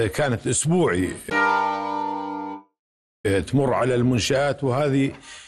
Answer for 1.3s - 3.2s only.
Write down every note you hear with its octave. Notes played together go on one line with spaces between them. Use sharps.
G2 A#4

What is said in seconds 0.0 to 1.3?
كانت أسبوعي